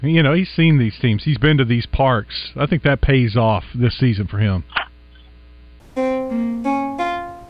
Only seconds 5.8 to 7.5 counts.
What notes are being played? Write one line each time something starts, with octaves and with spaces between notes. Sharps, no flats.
C4
A#3
C#4
F4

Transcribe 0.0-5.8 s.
You know, he's seen these teams. He's been to these parks. I think that pays off this season for him.